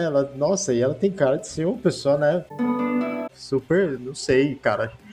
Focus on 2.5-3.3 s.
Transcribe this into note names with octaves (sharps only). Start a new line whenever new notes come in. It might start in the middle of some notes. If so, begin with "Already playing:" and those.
Already playing: G2 D3 G3 A4
B3
D4
E4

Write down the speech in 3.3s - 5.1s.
Super, não sei, cara.